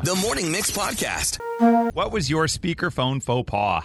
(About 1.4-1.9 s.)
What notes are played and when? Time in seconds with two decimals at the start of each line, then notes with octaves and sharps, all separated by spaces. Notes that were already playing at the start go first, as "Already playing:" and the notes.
Already playing: A#4
1.60 A#3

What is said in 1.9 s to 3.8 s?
What was your speakerphone faux pas?